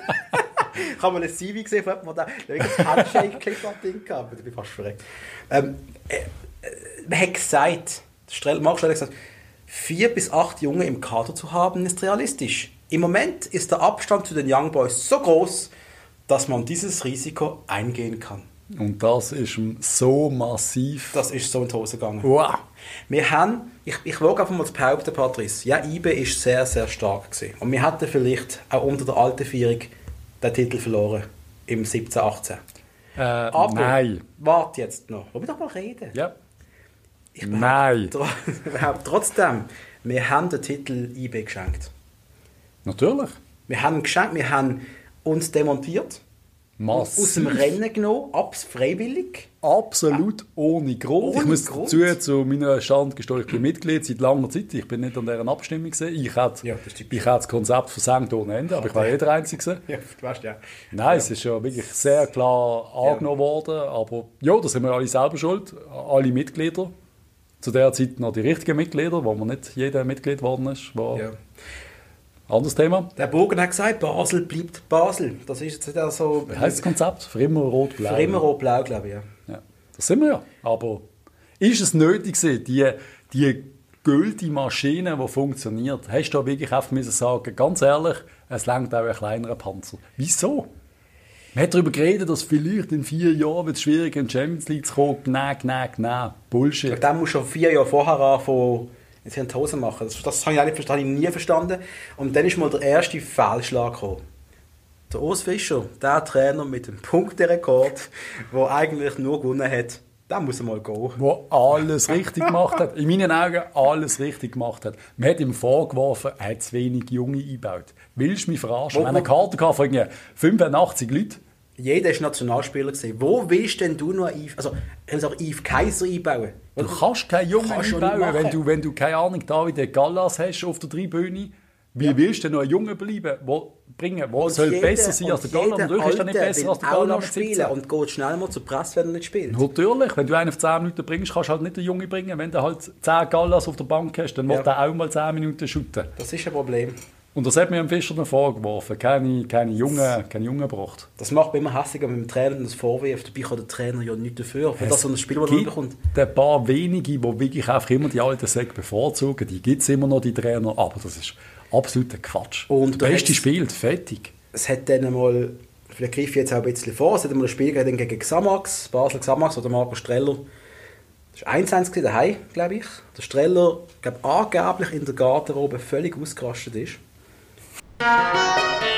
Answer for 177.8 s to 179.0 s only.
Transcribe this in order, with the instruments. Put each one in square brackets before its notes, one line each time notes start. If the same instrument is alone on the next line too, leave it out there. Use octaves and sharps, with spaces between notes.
[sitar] A#3
F3
F#4
D#5
A3